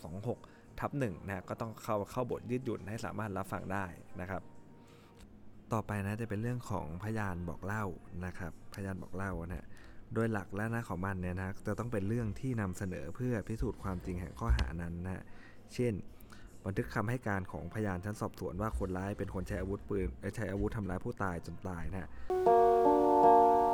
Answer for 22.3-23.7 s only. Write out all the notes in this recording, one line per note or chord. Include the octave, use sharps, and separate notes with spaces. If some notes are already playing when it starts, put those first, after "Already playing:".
Already playing: F#4
A#3
D4
A#3